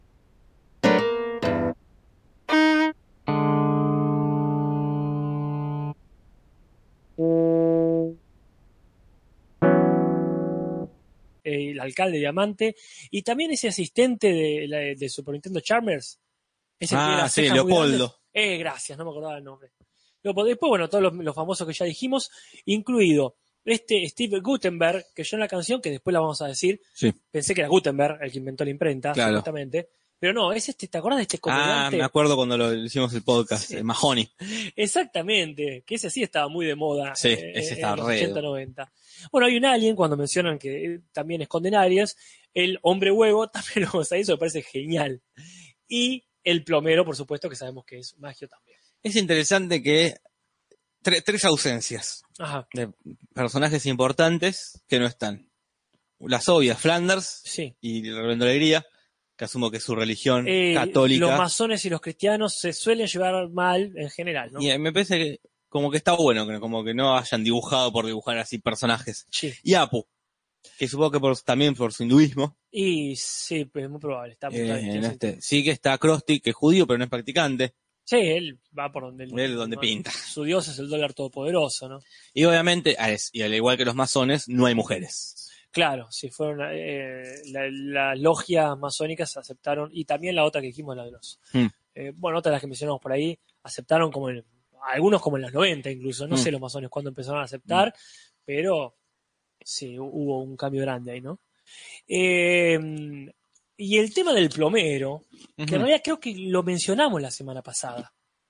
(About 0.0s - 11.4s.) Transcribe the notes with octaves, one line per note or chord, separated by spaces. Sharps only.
F#3 A3 D4 A#4 B4 C#5
A#3
E2 G2
D#4
D3 G#3
E3
E3 F#3 B3 C#4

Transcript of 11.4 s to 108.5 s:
el alcalde Diamante, y también ese asistente de, de Super Nintendo Charmers. Ese Ah, sí, Leopoldo. Eh, gracias, no me acordaba el nombre. Después, bueno, todos los, los famosos que ya dijimos, incluido este Steve Gutenberg, que yo en la canción, que después la vamos a decir, Sí. pensé que era Gutenberg el que inventó la imprenta, Claro. supuestamente. Pero no, es este, ¿te acordás de este Ah, comediante? me acuerdo cuando lo hicimos el podcast, Sí. eh, Mahoney. Exactamente, que ese sí estaba muy de moda Sí, eh, ese en estaba los re de 80, 90. Bueno, hay un alien cuando mencionan que eh, también esconden aliens, el hombre huevo también lo vamos a eso me parece genial. Y el plomero, por supuesto, que sabemos que es magio también. Es interesante que tre- tres ausencias Ajá, de personajes importantes que no están. Las obvias, Flanders sí. y Reverendo Alegría, que asumo que es su religión Eh, católica. Los masones y los cristianos se suelen llevar mal en general, ¿no? Y eh, me parece que como que está bueno, como que no hayan dibujado por dibujar así personajes. Sí. Y Apu, que supongo que por, también por su hinduismo. Y sí, pues es muy probable. Está, eh, en este- sí que está Krusty, que es judío, pero no es practicante. Sí, él va por donde Él donde no, pinta. Su dios es el dólar todopoderoso, ¿no? Y obviamente, y al igual que los masones, no hay mujeres. Claro, si fueron eh, la- las logias masónicas aceptaron, y también la otra que dijimos, la de los. Mm. eh, bueno, otras las que mencionamos por ahí, aceptaron como en. Algunos como en los 90 incluso, no Mm. sé los masones cuándo empezaron a aceptar, pero sí, hu- hubo un cambio grande ahí, ¿no? Eh, y el tema del plomero, que en realidad creo que lo mencionamos la semana pasada.